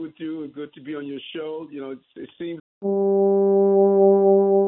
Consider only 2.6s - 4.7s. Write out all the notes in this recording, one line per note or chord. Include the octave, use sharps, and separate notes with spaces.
G3